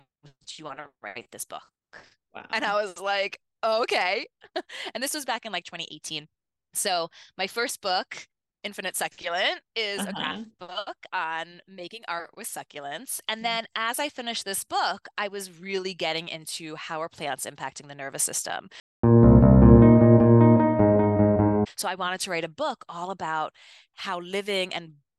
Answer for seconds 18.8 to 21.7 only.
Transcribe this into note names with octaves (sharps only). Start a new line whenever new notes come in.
A#2
C2
C2
A#2
D#4
A#2
A#2
D#4
D#4
G#2
D#4
G#2
G#2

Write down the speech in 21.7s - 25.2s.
So I wanted to write a book all about how living and